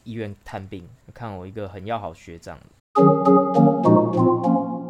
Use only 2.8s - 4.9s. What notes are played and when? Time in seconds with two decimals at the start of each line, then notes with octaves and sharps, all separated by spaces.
2.96 D#3 F#3 C#4 G#4
3.26 F#3 C#4 G#4
3.55 D#3 F#3 A#3 C#4
3.85 A#2 F3 G#3 D#4 F#4
4.15 A#2 F3 C4 F4
4.44 F3 A#3 C#4